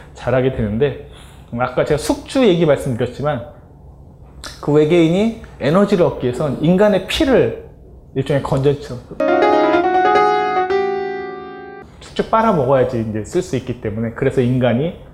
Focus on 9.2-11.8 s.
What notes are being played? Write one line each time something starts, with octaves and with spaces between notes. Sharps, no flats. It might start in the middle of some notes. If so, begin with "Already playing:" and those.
Already playing: C#4 D#4
F4
F#4
G#4
D#4
E4
F4
F#4
F#4
G#4
G#4
F#4
G4